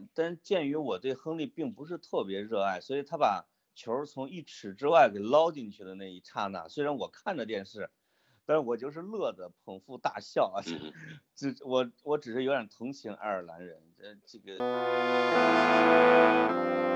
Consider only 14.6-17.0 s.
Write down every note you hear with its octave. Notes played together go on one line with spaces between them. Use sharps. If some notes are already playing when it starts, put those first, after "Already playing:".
Already playing: B2 B3
F4
A2 E3 B3
G2 F3 C4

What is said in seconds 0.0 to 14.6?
但鉴于我对亨利并不是特别热爱，所以他把球从一尺之外给捞进去的那一刹那，虽然我看着电视。但是我就是乐的捧腹大笑啊！这我我只是有点同情爱尔兰人，这，这个。